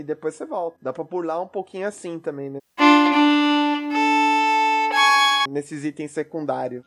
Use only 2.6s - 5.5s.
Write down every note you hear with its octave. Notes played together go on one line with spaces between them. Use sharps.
D4 F4
D4
A4
G#5 C#6